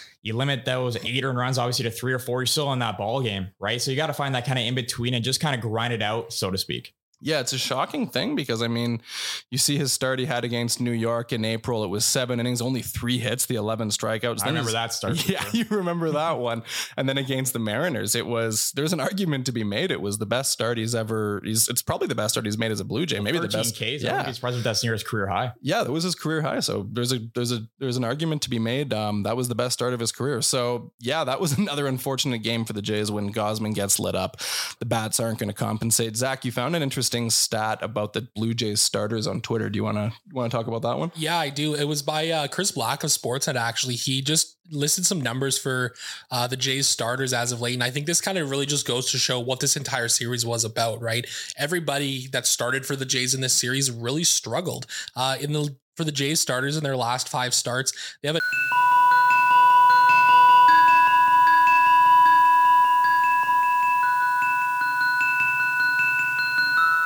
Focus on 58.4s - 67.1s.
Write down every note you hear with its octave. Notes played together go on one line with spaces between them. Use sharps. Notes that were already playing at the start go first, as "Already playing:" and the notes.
Already playing: F#6
E7
B5
B5
F#6
E7
B5
B5
F#6
E7
B5
B5
G#6
E7
B5
B5
G#6
E7
B5
B5
G#6
E7
B5
B5
G#6
E7
B5
E7
E7
F#6
F#6
E7
E7
F#6
F#6
E7
E7
F#6
F#6
E7
E7
F#6
F#6
E6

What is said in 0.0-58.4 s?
you limit those eight earned runs obviously to three or four. You're still in that ball game, right? So you got to find that kind of in between and just kind of grind it out, so to speak. Yeah, it's a shocking thing because I mean, you see his start he had against New York in April. It was seven innings, only three hits, the eleven strikeouts. I remember that start. Yeah, you remember that one. And then against the Mariners, it was there's an argument to be made. It was the best start he's ever. He's it's probably the best start he's made as a Blue Jay. Maybe the 13 best. Ks. Yeah, he's surprised if that's near his career high. yeah, that was his career high. So there's a there's a there's an argument to be made. Um, that was the best start of his career. So yeah, that was another unfortunate game for the Jays when Gausman gets lit up. The bats aren't going to compensate. Zach, you found an interesting stat about the Blue Jays starters on Twitter. Do you want to want to talk about that one? Yeah, I do. It was by uh, Chris Black of Sportsnet. Actually, he just listed some numbers for uh, the Jays starters as of late, and I think this kind of really just goes to show what this entire series was about. Right, everybody that started for the Jays in this series really struggled. Uh, in the for the Jays starters in their last five starts, they have a